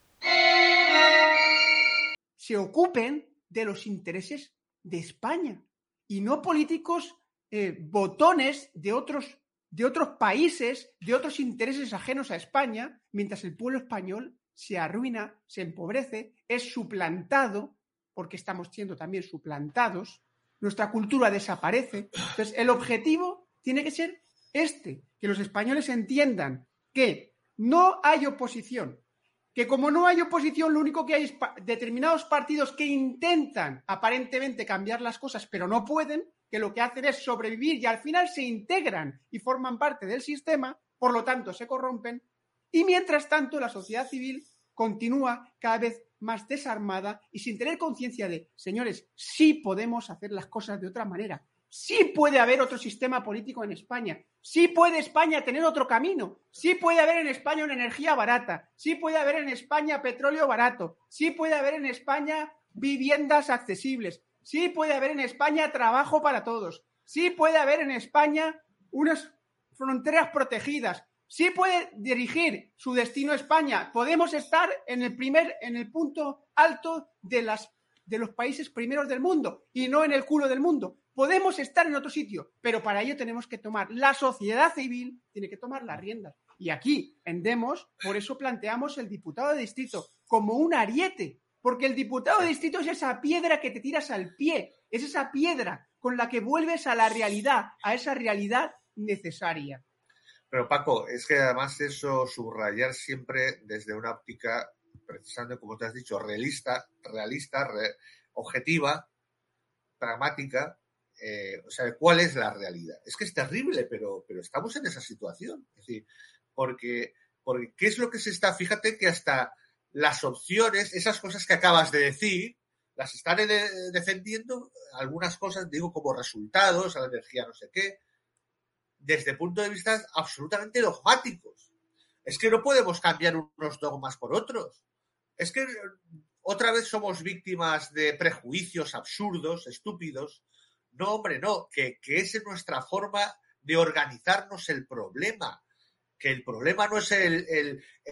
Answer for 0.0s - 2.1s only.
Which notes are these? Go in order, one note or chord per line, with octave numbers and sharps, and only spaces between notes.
F4 E5 F#5 C7 C#7
D#4 F6 B6
F6 C#7 D7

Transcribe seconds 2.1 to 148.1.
se ocupen de los intereses de España y no políticos eh, botones de otros, de otros países, de otros intereses ajenos a España, mientras el pueblo español se arruina, se empobrece, es suplantado porque estamos siendo también suplantados, nuestra cultura desaparece. Entonces, el objetivo tiene que ser este, que los españoles entiendan que no hay oposición, que como no hay oposición, lo único que hay es determinados partidos que intentan aparentemente cambiar las cosas, pero no pueden, que lo que hacen es sobrevivir y al final se integran y forman parte del sistema, por lo tanto se corrompen, y mientras tanto la sociedad civil continúa cada vez más desarmada y sin tener conciencia de, señores, sí podemos hacer las cosas de otra manera. Sí puede haber otro sistema político en España. Sí puede España tener otro camino. Sí puede haber en España una energía barata. Sí puede haber en España petróleo barato. Sí puede haber en España viviendas accesibles. Sí puede haber en España trabajo para todos. Sí puede haber en España unas fronteras protegidas sí puede dirigir su destino a España. Podemos estar en el primer, en el punto alto de, las, de los países primeros del mundo y no en el culo del mundo. Podemos estar en otro sitio, pero para ello tenemos que tomar, la sociedad civil tiene que tomar las riendas. Y aquí, en Demos, por eso planteamos el diputado de distrito como un ariete, porque el diputado de distrito es esa piedra que te tiras al pie, es esa piedra con la que vuelves a la realidad, a esa realidad necesaria. Pero Paco, es que además eso subrayar siempre desde una óptica, precisamente como te has dicho, realista, realista, re, objetiva, pragmática, eh, o sea, ¿cuál es la realidad? Es que es terrible, pero, pero estamos en esa situación. Es decir, porque, porque, ¿qué es lo que se está? Fíjate que hasta las opciones, esas cosas que acabas de decir, las están eh, defendiendo algunas cosas, digo, como resultados, a la energía no sé qué, desde punto de vista absolutamente dogmáticos. Es que no podemos cambiar unos dogmas por otros. Es que otra vez somos víctimas de prejuicios absurdos, estúpidos. No, hombre, no, que, que es nuestra forma de organizarnos el problema. Que el problema no es el, el,